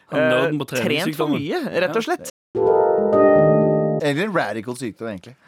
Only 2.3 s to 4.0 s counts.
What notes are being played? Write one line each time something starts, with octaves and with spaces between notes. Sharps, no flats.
F4 G4 A4 B4
A4 A#4 D#5
G#3
D4 G4 D#5
D#3 A3
F4 G4